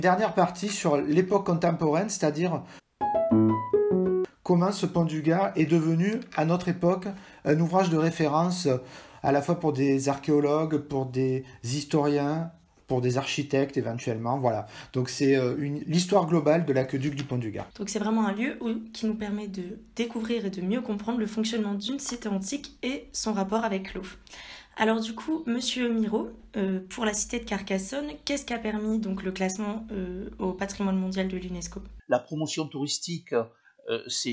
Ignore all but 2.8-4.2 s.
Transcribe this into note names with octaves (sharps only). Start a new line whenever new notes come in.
G#5
E5
A2
B5
G#4
F#3
F#4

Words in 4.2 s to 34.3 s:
comment ce pont du Gard est devenu, à notre époque, un ouvrage de référence à la fois pour des archéologues, pour des historiens, pour des architectes éventuellement. Voilà. Donc c'est euh, l'histoire globale de l'aqueduc du Pont du Gard. Donc c'est vraiment un lieu qui nous permet de découvrir et de mieux comprendre le fonctionnement d'une cité antique et son rapport avec l'eau. Alors du coup, Monsieur Miro, euh, pour la cité de Carcassonne, qu'est-ce qui a permis donc le classement euh, au patrimoine mondial de l'UNESCO? La promotion touristique s'est